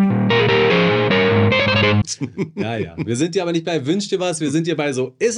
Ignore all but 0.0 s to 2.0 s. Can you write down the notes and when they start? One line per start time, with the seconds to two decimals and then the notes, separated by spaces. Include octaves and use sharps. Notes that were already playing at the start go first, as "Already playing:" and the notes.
Already playing: G3
0.10 A#2
0.30 A#2 A#4
0.39 G#4
0.49 A#2 G4 A#4
0.70 F3 G#4 C5
0.91 A#2
1.10 G3 A#4 C#5
1.31 G#2
1.51 G#2 C5
1.59 C#5
1.68 C5
1.72 G#2 C#5
1.83 G#4 C5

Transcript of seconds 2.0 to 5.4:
Ja, ja. Wir sind ja aber nicht bei Wünsch dir was, wir sind hier bei So ist